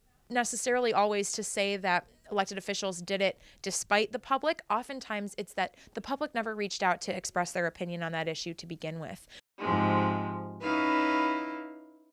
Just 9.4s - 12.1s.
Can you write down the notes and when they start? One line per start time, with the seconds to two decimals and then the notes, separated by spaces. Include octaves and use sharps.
9.59 G#2 C3 F3 G#3
10.62 C#4 D#4 E4 B4 F5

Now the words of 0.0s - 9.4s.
necessarily always to say that elected officials did it despite the public. Oftentimes, it's that the public never reached out to express their opinion on that issue to begin with.